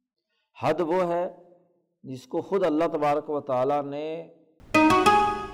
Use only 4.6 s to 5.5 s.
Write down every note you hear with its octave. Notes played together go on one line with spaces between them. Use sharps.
D#4
F#4
G#4